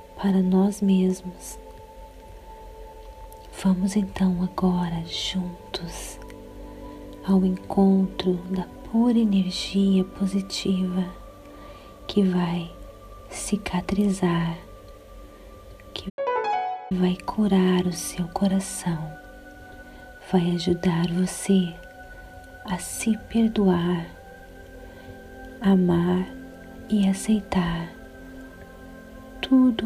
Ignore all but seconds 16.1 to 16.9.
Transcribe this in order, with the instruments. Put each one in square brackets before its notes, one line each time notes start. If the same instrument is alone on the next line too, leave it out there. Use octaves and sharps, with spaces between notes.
[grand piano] C#5
B4
A4
G#5
F#5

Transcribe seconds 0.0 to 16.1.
para nós mesmos. Vamos então agora juntos ao encontro da pura energia positiva que vai cicatrizar, que